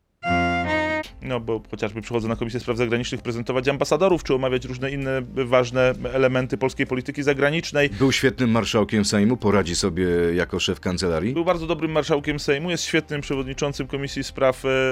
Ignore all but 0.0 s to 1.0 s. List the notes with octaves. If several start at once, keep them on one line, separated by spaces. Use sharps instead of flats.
F2 F5
D#4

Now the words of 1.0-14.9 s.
No bo chociażby przychodzę na Komisję Spraw Zagranicznych prezentować ambasadorów, czy omawiać różne inne ważne elementy polskiej polityki zagranicznej. Był świetnym marszałkiem Sejmu, poradzi sobie jako szef kancelarii. Był bardzo dobrym marszałkiem Sejmu, jest świetnym przewodniczącym Komisji Spraw